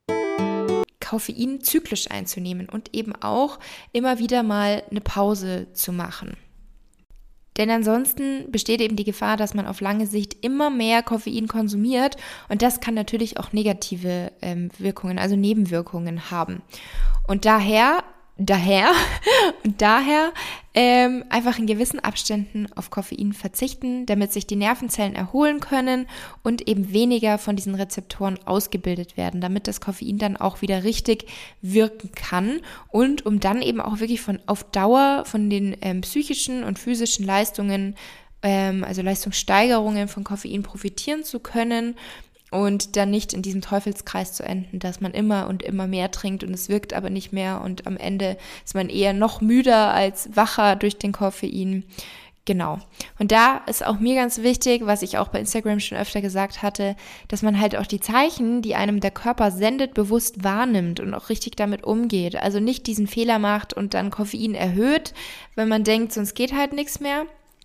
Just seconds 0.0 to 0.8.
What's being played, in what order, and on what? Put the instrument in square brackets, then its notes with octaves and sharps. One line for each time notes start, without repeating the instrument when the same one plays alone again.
[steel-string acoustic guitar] E4 [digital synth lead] A4
[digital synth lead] G4
[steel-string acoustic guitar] G3 [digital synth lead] A4
[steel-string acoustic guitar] F#4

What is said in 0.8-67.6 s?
Koffein zyklisch einzunehmen und eben auch immer wieder mal eine Pause zu machen. Denn ansonsten besteht eben die Gefahr, dass man auf lange Sicht immer mehr Koffein konsumiert und das kann natürlich auch negative ähm, Wirkungen, also Nebenwirkungen haben. Und daher daher und daher ähm, einfach in gewissen Abständen auf Koffein verzichten, damit sich die Nervenzellen erholen können und eben weniger von diesen Rezeptoren ausgebildet werden, damit das Koffein dann auch wieder richtig wirken kann und um dann eben auch wirklich von auf Dauer von den ähm, psychischen und physischen Leistungen ähm, also Leistungssteigerungen von Koffein profitieren zu können und dann nicht in diesem Teufelskreis zu enden, dass man immer und immer mehr trinkt und es wirkt aber nicht mehr und am Ende ist man eher noch müder als wacher durch den Koffein. Genau. Und da ist auch mir ganz wichtig, was ich auch bei Instagram schon öfter gesagt hatte, dass man halt auch die Zeichen, die einem der Körper sendet, bewusst wahrnimmt und auch richtig damit umgeht. Also nicht diesen Fehler macht und dann Koffein erhöht, wenn man denkt, sonst geht halt nichts mehr,